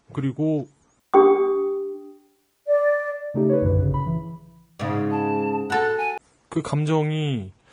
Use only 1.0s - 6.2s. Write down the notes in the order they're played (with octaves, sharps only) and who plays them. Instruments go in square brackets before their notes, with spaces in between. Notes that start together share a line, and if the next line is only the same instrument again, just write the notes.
[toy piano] D4 G4 G5 D#6
[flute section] D5
[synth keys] C#3 A3 D#4 G4
B4 C#5
A#1 F#2 D3 B4
A1 C#3
B5
E3
[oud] G#2 C#3
[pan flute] A5
[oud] F#4 A4 [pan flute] F#6
[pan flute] G#5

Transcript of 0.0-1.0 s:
그리고